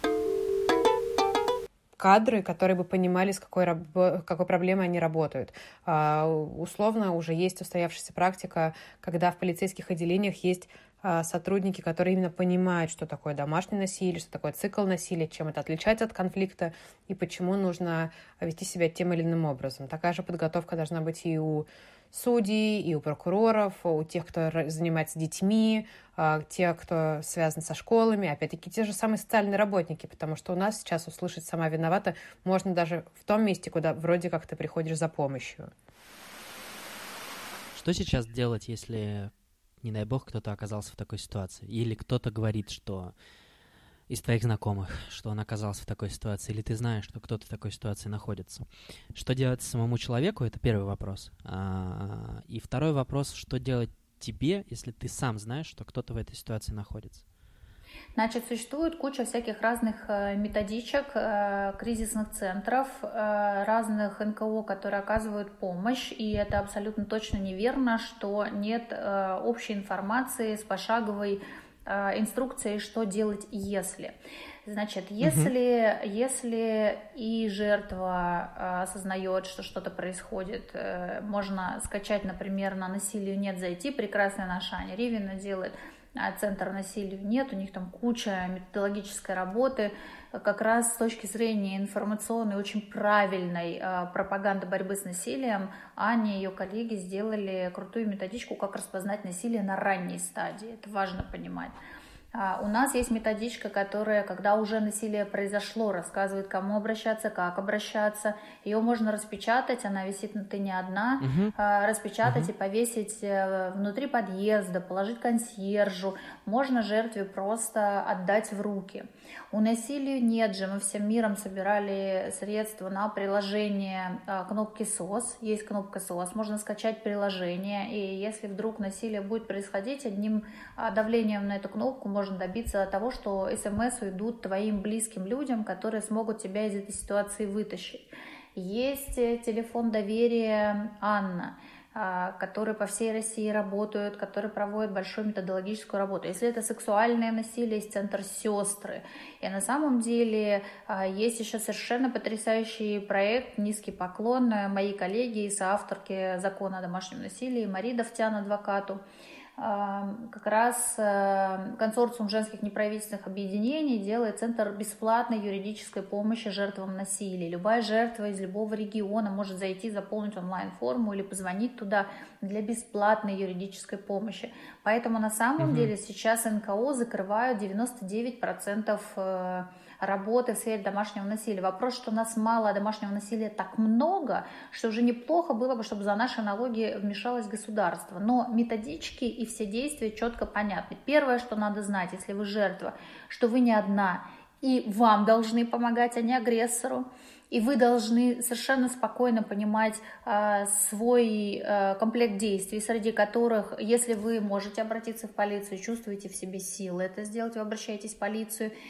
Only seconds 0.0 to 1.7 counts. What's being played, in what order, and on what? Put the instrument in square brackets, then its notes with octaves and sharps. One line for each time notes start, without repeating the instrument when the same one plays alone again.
[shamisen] D#4 F4 [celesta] A4
[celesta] G4
G4
[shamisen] E4 F#4 [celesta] A#4
[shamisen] A4 B4
G4 A4
G#4 A#4
B4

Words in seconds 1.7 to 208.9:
кадры, которые бы понимали, с какой, какой проблемой они работают. А, условно уже есть устоявшаяся практика, когда в полицейских отделениях есть а, сотрудники, которые именно понимают, что такое домашнее насилие, что такое цикл насилия, чем это отличается от конфликта и почему нужно вести себя тем или иным образом. Такая же подготовка должна быть и у судей, и у прокуроров, у тех, кто занимается детьми, а, те, кто связан со школами, опять-таки те же самые социальные работники, потому что у нас сейчас услышать «сама виновата» можно даже в том месте, куда вроде как ты приходишь за помощью. Что сейчас делать, если, не дай бог, кто-то оказался в такой ситуации? Или кто-то говорит, что из твоих знакомых, что он оказался в такой ситуации, или ты знаешь, что кто-то в такой ситуации находится. Что делать самому человеку, это первый вопрос. А, и второй вопрос, что делать тебе, если ты сам знаешь, что кто-то в этой ситуации находится. Значит, существует куча всяких разных э, методичек, э, кризисных центров, э, разных НКО, которые оказывают помощь, и это абсолютно точно неверно, что нет общей информации с пошаговой Э, инструкцией, что делать, если. Значит, если, угу. если и жертва э, осознает, что что-то происходит, э, можно скачать, например, на насилию нет зайти, прекрасная наша Аня Ривина делает, центр насилию нет, у них там куча методологической работы, как раз с точки зрения информационной, очень правильной э, пропаганды борьбы с насилием, Аня и ее коллеги сделали крутую методичку, как распознать насилие на ранней стадии. Это важно понимать. А, у нас есть методичка, которая, когда уже насилие произошло, рассказывает, кому обращаться, как обращаться. Ее можно распечатать, она висит, ты не одна, угу. распечатать угу. и повесить э, внутри подъезда, положить консьержу. Можно жертве просто отдать в руки. У насилия нет же, мы всем миром собирали средства на приложение а, кнопки СОС. Есть кнопка СОС, можно скачать приложение, и если вдруг насилие будет происходить, одним давлением на эту кнопку можно можно добиться того, что смс уйдут твоим близким людям, которые смогут тебя из этой ситуации вытащить. Есть э, телефон доверия Анна, а, которые по всей России работают, которые проводят большую методологическую работу. Если это сексуальное насилие, есть центр сестры. И на самом деле а, есть еще совершенно потрясающий проект «Низкий поклон» моей коллеги и соавторки закона о домашнем насилии Мари Давтян, адвокату как раз э, консорциум женских неправительственных объединений делает центр бесплатной юридической помощи жертвам насилия. Любая жертва из любого региона может зайти, заполнить онлайн-форму или позвонить туда для бесплатной юридической помощи. Поэтому на самом угу. деле сейчас НКО закрывают 99% работы в сфере домашнего насилия. Вопрос, что у нас мало домашнего насилия так много, что уже неплохо было бы, чтобы за наши налоги вмешалось государство. Но методички и все действия четко понятны. Первое, что надо знать, если вы жертва, что вы не одна, и вам должны помогать, а не агрессору. И вы должны совершенно спокойно понимать э, свой э, комплект действий, среди которых, если вы можете обратиться в полицию, чувствуете в себе силы это сделать, вы обращаетесь в полицию.